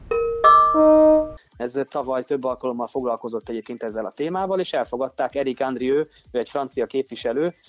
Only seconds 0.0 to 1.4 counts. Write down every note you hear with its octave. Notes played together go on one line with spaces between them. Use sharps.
A#4
D#5 D6 E6
D#4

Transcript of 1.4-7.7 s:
ez tavaly több alkalommal foglalkozott egyébként ezzel a témával, és elfogadták Erik Andrieu, ő egy francia képviselő,